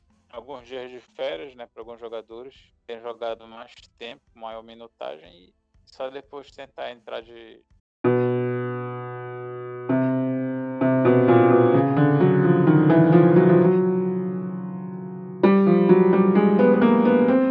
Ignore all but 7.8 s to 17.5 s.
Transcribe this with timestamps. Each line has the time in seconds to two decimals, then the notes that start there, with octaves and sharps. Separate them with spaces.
8.04 B2
9.89 C3
10.81 C3
11.05 B2
11.28 A#2
11.50 B2
11.74 C#3
11.96 D3
12.20 F#3
12.44 F3
12.67 D#3
12.89 E3
13.12 F3
13.36 F#3
13.49 F3
13.64 F#3
15.43 G3
15.66 F3
15.89 F#3
16.13 G3
16.35 G#3
16.59 B3
16.74 B3
16.81 A#3
17.05 B3
17.28 C4